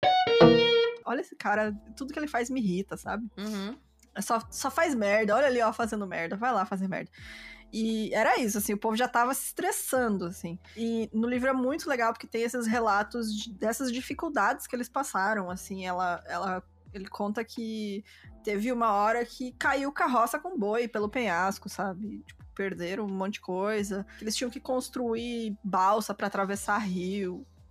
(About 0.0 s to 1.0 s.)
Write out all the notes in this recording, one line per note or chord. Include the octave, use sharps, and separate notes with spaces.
F#5
A#4
E3 A#3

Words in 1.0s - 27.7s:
Olha esse cara, tudo que ele faz me irrita, sabe? Uhum. Só, só faz merda. Olha ali, ó, fazendo merda. Vai lá fazer merda. E era isso, assim, o povo já tava se estressando, assim. E no livro é muito legal porque tem esses relatos de- dessas dificuldades que eles passaram, assim. Ela, ela, ele conta que teve uma hora que caiu carroça com boi pelo penhasco, sabe? Tipo, perderam um monte de coisa. Eles tinham que construir balsa para atravessar rio.